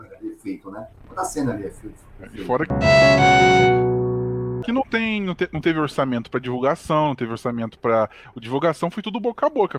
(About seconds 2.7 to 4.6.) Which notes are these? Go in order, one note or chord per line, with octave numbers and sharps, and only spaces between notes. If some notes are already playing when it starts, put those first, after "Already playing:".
Already playing: C#2 B2 F#3 C#4
C#2 E5
C#4
B2 F#5
F#3
B2